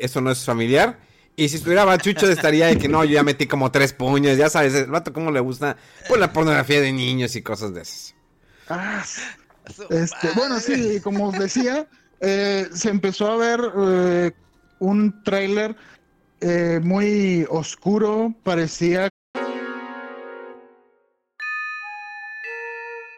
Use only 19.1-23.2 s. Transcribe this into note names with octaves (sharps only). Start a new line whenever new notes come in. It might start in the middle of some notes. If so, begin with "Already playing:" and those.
B3 C4 F#4 G#4 A#4 C#5
D#6 A6 D#7
G#5
A#4 B6 E7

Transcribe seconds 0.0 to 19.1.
eso no es familiar. Y si estuviera Bachucho estaría de que no, yo ya metí como tres puños, ya sabes, el rato cómo le gusta pues la pornografía de niños y cosas de esas. Ah, este, bueno, sí, como os decía, eh, se empezó a ver eh, un tráiler eh, muy oscuro, parecía